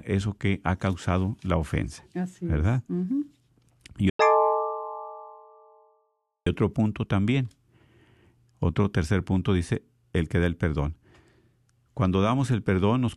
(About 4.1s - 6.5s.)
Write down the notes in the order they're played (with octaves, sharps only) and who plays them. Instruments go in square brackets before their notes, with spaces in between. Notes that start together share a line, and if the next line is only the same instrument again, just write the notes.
[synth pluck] A4 D#5 G#5 A5 C6 D6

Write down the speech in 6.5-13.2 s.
otro punto también, otro tercer punto dice el que da el perdón. Cuando damos el perdón nos